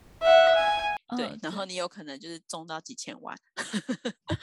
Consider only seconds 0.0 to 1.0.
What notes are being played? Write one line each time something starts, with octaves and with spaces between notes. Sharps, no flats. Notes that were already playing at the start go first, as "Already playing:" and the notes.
E5 F#5
G#5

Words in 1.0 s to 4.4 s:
对，然后你有可能就是中到几千万。